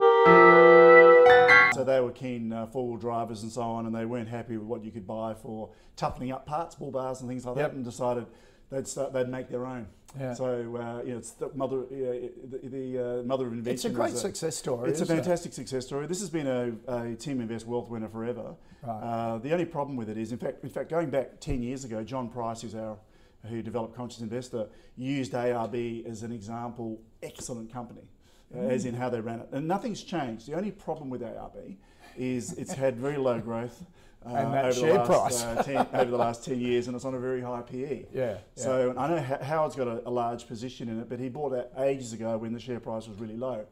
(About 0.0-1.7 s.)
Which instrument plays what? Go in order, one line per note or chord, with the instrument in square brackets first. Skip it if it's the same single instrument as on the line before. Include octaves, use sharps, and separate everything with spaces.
[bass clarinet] G4 [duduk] A#4
[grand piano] F3 [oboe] E5
[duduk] B4
[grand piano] F#5 A6
[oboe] C#4 [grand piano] G6 B6 C7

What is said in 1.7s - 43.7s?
So they were keen uh, four-wheel drivers and so on, and they weren't happy with what you could buy for toughening up parts, bull bars and things like yep. that, and decided they'd start, they'd make their own. Yeah. So uh, you know, it's the mother, uh, the, the uh, mother of invention. It's a great a, success story. It's a fantastic it? success story. This has been a, a Teaminvest Wealth winner forever. Right. Uh, the only problem with it is, in fact, in fact, going back ten years ago, John Price, who's our who developed Conscious Investor, used ARB as an example. Excellent company, mm. as in how they ran it, and nothing's changed. The only problem with ARB is it's had very low growth. Uh, and that share last, price uh, ten, over the last ten years, and it's on a very high PE. Yeah. So I know Howard's got a, a, large position in it, but he bought it ages ago when the share price was really low.